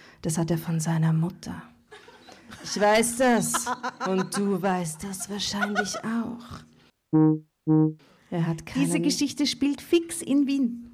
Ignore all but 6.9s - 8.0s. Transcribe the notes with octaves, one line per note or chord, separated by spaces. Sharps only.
D#3
D#3